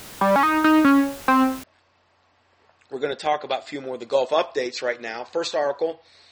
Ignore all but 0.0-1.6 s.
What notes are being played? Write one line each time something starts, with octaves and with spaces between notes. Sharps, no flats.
G3
C#4
D#4
D#4
C#4
C4